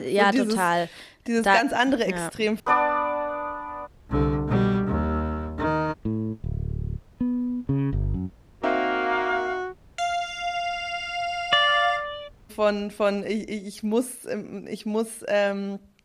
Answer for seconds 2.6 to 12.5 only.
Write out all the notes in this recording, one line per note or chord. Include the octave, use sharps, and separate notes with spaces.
B3 D4 D5 A5
C2 D3
B2 G3
D#2
D#3
A2
D1
B3
C#3
G1
F#2
A#3 C4 D#4 F#4 E5 F5
F5
D5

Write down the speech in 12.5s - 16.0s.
von, von ich, ich muss, ähm, ich muss ähm,